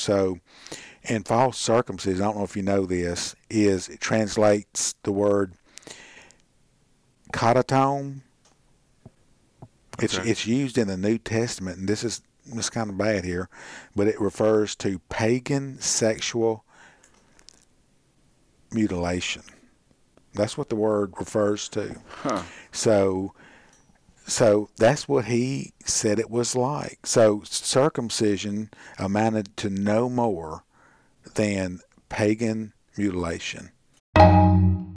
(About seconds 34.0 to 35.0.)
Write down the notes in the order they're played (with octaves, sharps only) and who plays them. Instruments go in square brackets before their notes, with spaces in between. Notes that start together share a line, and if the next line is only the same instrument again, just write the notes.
[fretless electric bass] F#2 F3 F#3 [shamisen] D#4 G#5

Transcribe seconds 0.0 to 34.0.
So, and false circumcision, I don't know if you know this, is it translates the word Katatome. It's Okay. it's used in the New Testament, and this is this kind of bad here, but it refers to pagan sexual mutilation. That's what the word refers to. Huh. So, so that's what he said it was like. So circumcision amounted to no more than pagan mutilation.